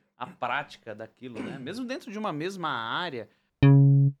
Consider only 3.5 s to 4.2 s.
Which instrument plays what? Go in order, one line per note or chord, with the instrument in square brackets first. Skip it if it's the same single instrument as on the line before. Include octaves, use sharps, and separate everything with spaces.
[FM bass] C#3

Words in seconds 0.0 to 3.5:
a prática daquilo, né? Mesmo dentro de uma mesma área,